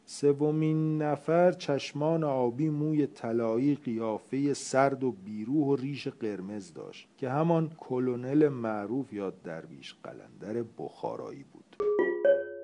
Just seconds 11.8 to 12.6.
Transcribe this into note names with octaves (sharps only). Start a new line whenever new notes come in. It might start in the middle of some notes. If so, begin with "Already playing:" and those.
Already playing: G#4
F4
C#5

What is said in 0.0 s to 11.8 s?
سومین نفر چشمان آبی موی طلایی قیافه سرد و بیروح و ریش قرمز داشت که همان کلونل معروف یا درویش قلندر بخارایی بود.